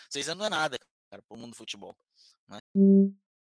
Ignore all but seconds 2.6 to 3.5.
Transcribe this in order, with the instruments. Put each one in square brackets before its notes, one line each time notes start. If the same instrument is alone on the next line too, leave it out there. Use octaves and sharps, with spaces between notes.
[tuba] G3